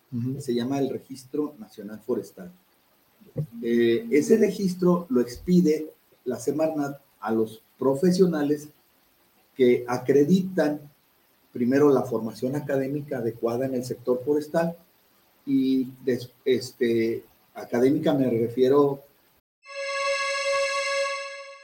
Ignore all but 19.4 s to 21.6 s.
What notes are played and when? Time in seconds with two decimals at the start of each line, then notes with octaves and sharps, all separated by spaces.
19.62 C#5 C7 E7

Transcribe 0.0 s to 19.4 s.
se llama el Registro Nacional Forestal. Eh, ese registro lo expide la Semarnat a los profesionales que acreditan primero la formación académica adecuada en el sector forestal y des- este, académica me refiero